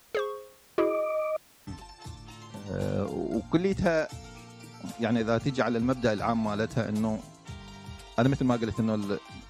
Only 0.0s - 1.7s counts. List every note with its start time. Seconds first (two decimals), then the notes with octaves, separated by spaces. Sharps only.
0.15 G#4 C5 C#6
0.78 E4 F#4 G#4 D#5 D6